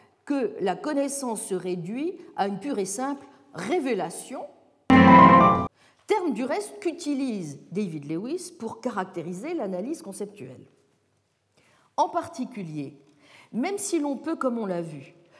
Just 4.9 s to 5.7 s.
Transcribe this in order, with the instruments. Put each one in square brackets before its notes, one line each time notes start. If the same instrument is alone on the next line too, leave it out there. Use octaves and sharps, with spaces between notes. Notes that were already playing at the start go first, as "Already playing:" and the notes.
Already playing: [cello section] F#2 E3 A3 C4
[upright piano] B5
C6
C6
D6